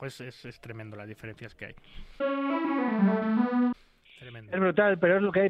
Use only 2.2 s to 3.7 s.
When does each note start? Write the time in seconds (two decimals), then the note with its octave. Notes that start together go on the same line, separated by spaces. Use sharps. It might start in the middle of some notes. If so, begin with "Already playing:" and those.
Already playing: C#4
2.50 E4
2.65 C#4
2.78 B3
2.88 A3
2.99 G3
3.08 A3
3.22 A3
3.37 B3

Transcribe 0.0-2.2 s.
Es, es, es tremendo las diferencias que hay.